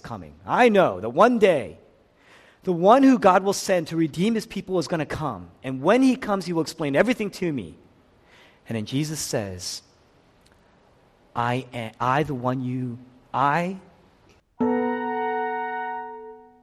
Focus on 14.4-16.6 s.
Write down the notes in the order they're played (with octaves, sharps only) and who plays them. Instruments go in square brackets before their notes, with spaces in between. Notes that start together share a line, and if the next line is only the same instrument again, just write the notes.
[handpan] B3 [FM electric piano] A4 [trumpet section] F#5 A#5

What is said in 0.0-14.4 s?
coming. I know that one day the one who God will send to redeem his people is going to come. And when he comes, he will explain everything to me. And then Jesus says, I am, I the one you, I,